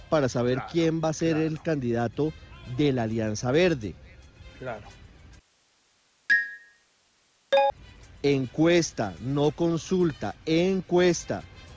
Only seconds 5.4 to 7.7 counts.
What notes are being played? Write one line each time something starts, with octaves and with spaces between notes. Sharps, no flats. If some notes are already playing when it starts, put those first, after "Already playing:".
G#6 A#6
C#5 G#5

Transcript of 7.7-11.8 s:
Encuesta, no consulta, encuesta.